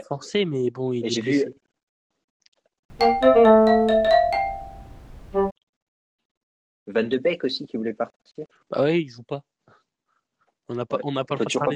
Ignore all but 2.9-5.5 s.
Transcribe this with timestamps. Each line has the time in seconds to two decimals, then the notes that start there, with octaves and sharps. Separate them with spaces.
3.01 A#3 G5
3.22 C4 E5
3.35 A#3
3.44 A3 E5
3.67 F5
3.89 E5
4.05 E5
4.11 F5
4.33 G5
5.34 G3